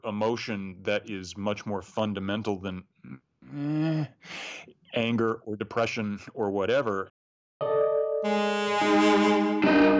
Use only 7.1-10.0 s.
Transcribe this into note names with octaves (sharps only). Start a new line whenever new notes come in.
A4 D5 D#5
G#3
D#4
G3 D4 A#4 D#5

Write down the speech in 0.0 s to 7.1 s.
emotion that is much more fundamental than eh, anger or depression or whatever.